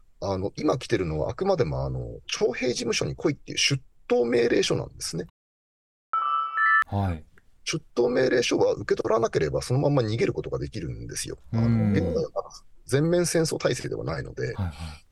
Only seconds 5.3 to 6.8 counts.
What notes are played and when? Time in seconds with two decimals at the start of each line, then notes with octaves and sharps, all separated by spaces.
6.13 E6
6.22 D6
6.57 A6
6.66 B6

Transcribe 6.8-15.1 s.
はい。出頭命令書は受け取らなければそのまま逃げることができるんですよ。あうんの、現在は全面戦争体制ではないので、はい。はい。